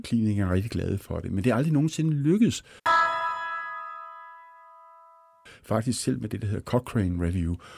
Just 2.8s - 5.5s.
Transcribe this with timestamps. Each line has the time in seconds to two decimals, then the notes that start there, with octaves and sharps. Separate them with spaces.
2.86 E5 B5 D#6 E6 G#6